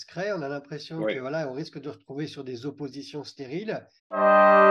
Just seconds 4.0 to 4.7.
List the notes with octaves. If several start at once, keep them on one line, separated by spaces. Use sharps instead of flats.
G3 D4 G4 C5 D#5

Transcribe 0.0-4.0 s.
se crée. On a l'impression que voilà, on risque de retrouver sur des oppositions stériles.